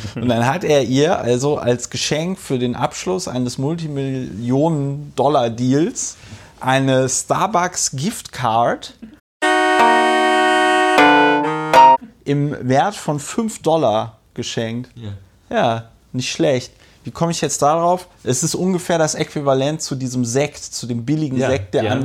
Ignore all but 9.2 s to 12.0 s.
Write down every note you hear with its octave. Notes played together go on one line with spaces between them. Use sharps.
D#4 F#4
A#3
D3 F3 A4 B4
D#3
C3 A#5